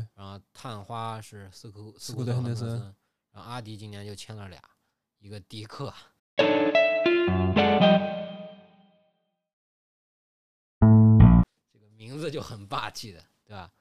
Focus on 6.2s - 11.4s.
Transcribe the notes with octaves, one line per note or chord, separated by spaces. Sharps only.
D4 D#4 A4 C#5
E5
F4
F#2
G#3 G#4 A4 D5 F#5
F3 G3 D#5 F#5 G5
A2
A#1